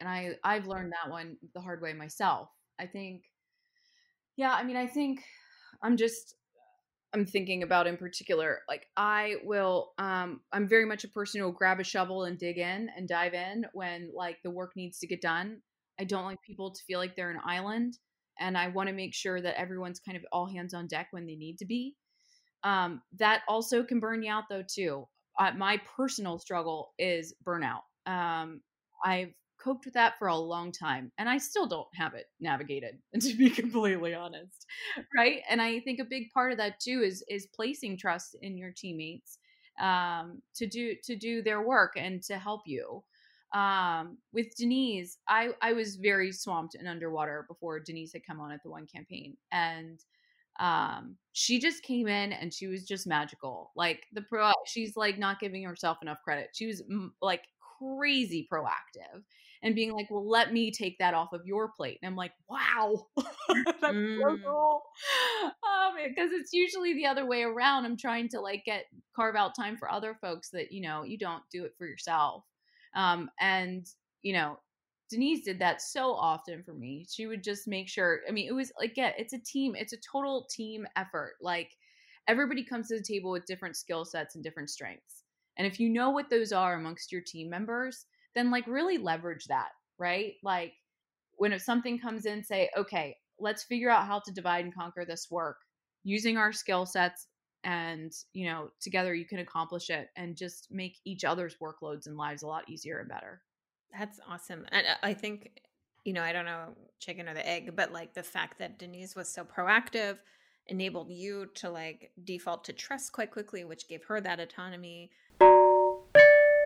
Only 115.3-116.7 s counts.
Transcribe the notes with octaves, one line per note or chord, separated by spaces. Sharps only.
F#4 D5 A#5
D5 A6 C#7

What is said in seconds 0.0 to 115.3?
And I I've learned that one the hard way myself. I think yeah, I mean, I think I'm just I'm thinking about in particular. Like I will um I'm very much a person who will grab a shovel and dig in and dive in when like the work needs to get done. I don't like people to feel like they're an island and I want to make sure that everyone's kind of all hands on deck when they need to be. Um, that also can burn you out though too. Uh, my personal struggle is burnout. um, I've coped with that for a long time and I still don't have it navigated to be completely honest right and I think a big part of that too is is placing trust in your teammates um, to do to do their work and to help you um, with Denise I I was very swamped and underwater before Denise had come on at the one campaign and um she just came in and she was just magical like the pro she's like not giving herself enough credit she was m- like crazy proactive and being like, well, let me take that off of your plate. And I'm like, wow, that's mm. so cool. Um, because it's usually the other way around. I'm trying to like get carve out time for other folks that, you know, you don't do it for yourself. Um, and, you know, Denise did that so often for me. She would just make sure, I mean, it was like, yeah, it's a team, it's a total team effort. Like everybody comes to the table with different skill sets and different strengths. And if you know what those are amongst your team members, then like really leverage that, right? Like when if something comes in, say, okay, let's figure out how to divide and conquer this work using our skill sets and you know together you can accomplish it and just make each other's workloads and lives a lot easier and better that's awesome and uh, i think you know i don't know chicken or the egg but like the fact that denise was so proactive enabled you to like default to trust quite quickly which gave her that autonomy